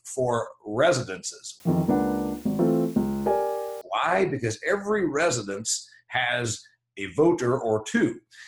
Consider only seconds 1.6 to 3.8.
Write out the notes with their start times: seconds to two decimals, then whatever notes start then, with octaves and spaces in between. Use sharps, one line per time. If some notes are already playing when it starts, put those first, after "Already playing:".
1.65 F2 D#3 E3
1.88 C#2 A#3 D4 B4 F#5
2.45 G#1
2.59 E3 A3 C4 F4
2.96 C#2
3.26 G4 A#4 D5 G#5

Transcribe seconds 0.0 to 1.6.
for residences.